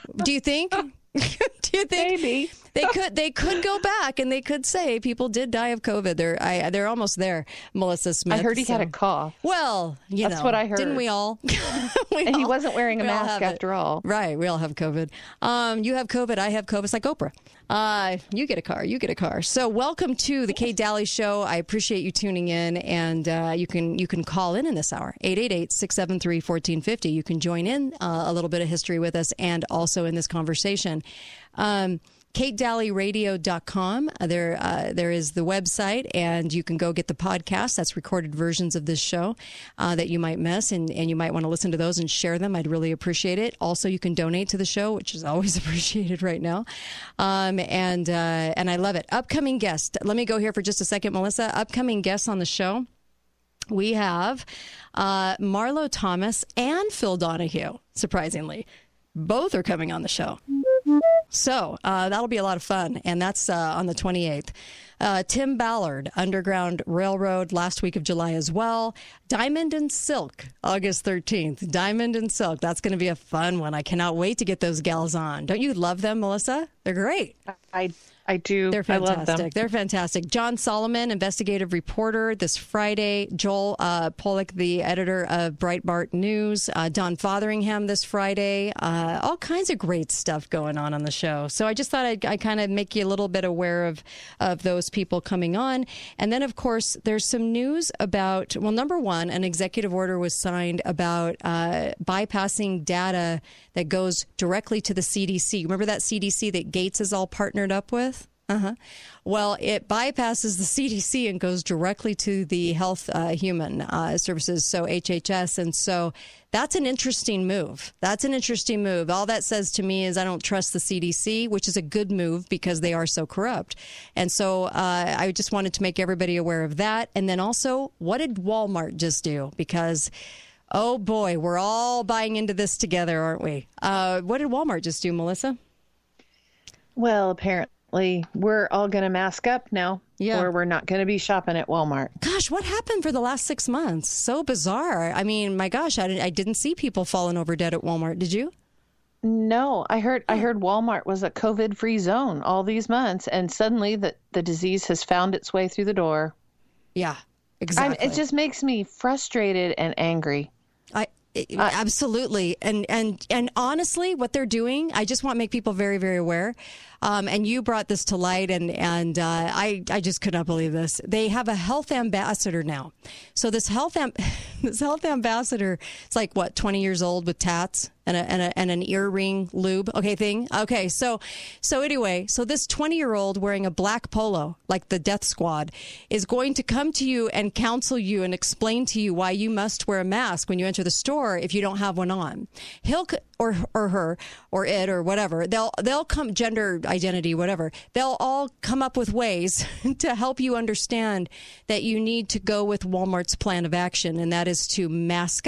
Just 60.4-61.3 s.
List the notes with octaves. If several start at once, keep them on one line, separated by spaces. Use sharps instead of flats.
C#4
C5
D4
E5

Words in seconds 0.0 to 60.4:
Do you think? Do you think Maybe. They could they could go back and they could say people did die of COVID? They're I, they're almost there. Melissa Smith. I heard he had a so- cough. Well, you That's know, what I heard. Didn't we all? We and he wasn't wearing a we all mask it. after all. Right, we all have COVID. Um, you have COVID, I have COVID. It's like Oprah. Uh, you get a car, you get a car. So welcome to the Kate Daly Show. I appreciate you tuning in, and uh, you can you can call in in this hour 888-673-1450. You can join in uh, a little bit of history with us, and also in this conversation. Um, KateDallyRadio.com. Uh, There, uh, there is the website, and you can go get the podcast. That's recorded versions of this show uh, that you might miss, and, and you might want to listen to those and share them. I'd really appreciate it. Also, you can donate to the show, which is always appreciated right now. Um, and uh, and I love it. Upcoming guest. Let me go here for just a second, Melissa. Upcoming guests on the show. We have uh, Marlo Thomas and Phil Donahue, surprisingly. Both are coming on the show.